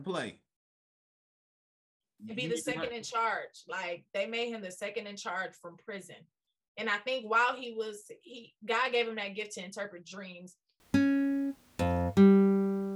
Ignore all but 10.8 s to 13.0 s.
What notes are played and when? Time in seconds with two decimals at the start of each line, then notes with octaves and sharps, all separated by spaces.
10.94 C#4
11.79 F2
12.17 G3